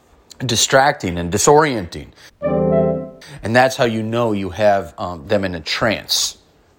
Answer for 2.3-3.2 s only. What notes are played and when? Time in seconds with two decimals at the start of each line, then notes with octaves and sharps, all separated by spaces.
2.43 E2 D3 G3 C4 D5
2.72 E5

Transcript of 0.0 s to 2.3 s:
distracting and disorienting.